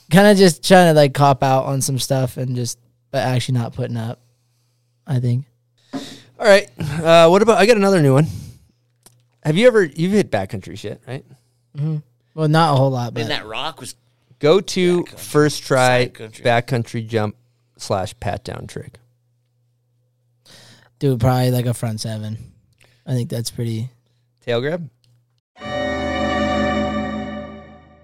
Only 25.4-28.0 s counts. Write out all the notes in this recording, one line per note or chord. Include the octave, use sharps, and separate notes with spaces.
D#2 A2 C3 D5 F#5 A#6